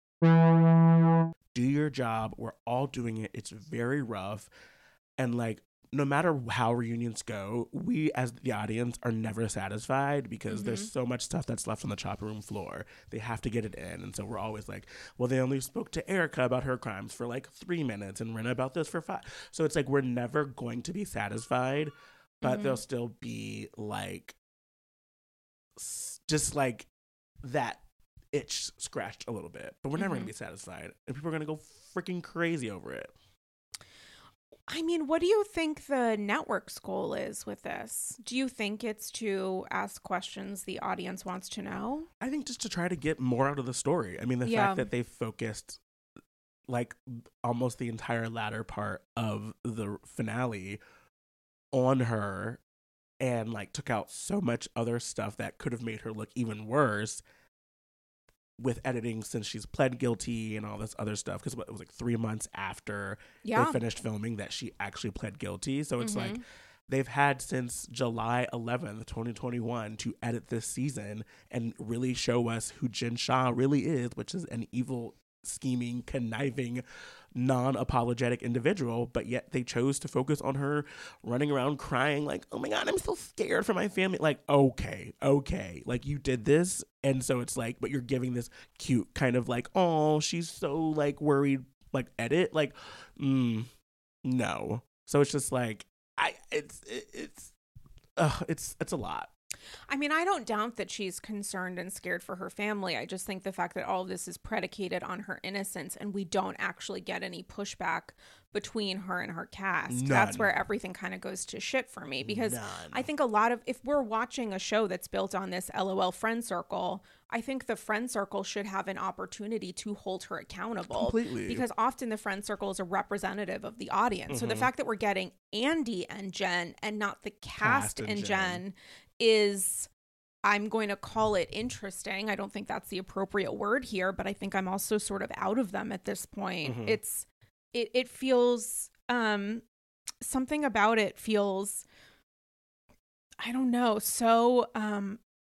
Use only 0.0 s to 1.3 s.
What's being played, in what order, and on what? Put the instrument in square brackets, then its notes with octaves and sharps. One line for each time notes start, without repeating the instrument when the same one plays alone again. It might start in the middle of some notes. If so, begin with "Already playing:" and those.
[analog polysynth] E3